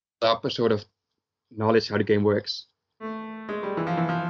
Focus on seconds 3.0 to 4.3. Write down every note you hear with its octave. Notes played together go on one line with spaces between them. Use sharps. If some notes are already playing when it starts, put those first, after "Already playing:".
Already playing: A3
G#3
G3
E3
F3
E3
F3